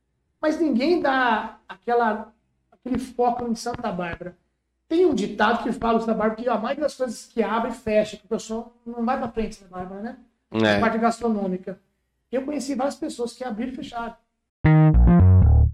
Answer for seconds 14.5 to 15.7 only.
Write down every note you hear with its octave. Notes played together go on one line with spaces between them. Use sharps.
D#3
A#1
F3
F#2
D1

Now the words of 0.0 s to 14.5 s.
Mas ninguém dá aquela, aquele foco em Santa Bárbara. Tem um ditado que fala Santa Bárbara que a maioria das coisas que abre e fecha, que o pessoal não vai pra frente Santa Bárbara, né? A É. parte gastronômica. Eu conheci várias pessoas que abriram e fecharam.